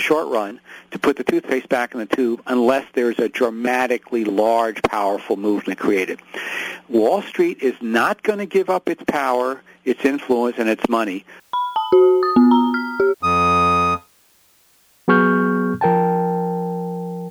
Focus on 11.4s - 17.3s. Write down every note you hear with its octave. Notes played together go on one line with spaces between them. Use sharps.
B5
A5
F#4
D#6
B3
A#5
F6
G4
F2 D#6
F#3 B3 G#4 C#6 F6 G6
F3 A#4 G5 A5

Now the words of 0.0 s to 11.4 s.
short run to put the toothpaste back in the tube unless there's a dramatically large, powerful movement created. Wall Street is not going to give up its power, its influence, and its money